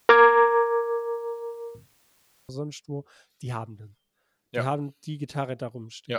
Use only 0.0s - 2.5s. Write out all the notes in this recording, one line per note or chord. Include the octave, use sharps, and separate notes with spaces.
A#4 A#5 D6 G#6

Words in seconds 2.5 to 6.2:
sonst wo, die haben den. Die ja. haben die Gitarre da rumstehen.